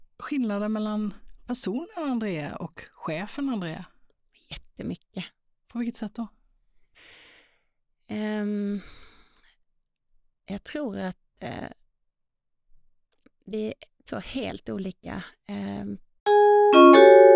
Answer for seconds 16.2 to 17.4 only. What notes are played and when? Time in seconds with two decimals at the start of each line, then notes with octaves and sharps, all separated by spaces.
16.26 G#4 G#5
16.73 C#4 F4 D#5 C#6
16.93 F#4 G4 A4 C#5 G#5